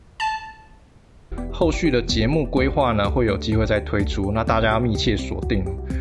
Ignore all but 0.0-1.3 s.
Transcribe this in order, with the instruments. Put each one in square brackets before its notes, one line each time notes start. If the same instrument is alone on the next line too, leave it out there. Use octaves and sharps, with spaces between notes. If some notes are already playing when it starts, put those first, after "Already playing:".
[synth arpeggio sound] A5